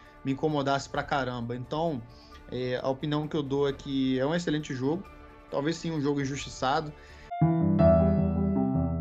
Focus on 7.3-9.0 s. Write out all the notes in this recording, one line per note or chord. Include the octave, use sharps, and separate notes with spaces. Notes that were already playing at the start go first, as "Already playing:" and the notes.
Already playing: F5
E3
G2
E2 E5
G3
E2
G3
C3
E2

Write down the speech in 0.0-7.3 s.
me incomodasse pra caramba. Então, é, a opinião que eu dou é que é um excelente jogo, talvez sim um jogo injustiçado,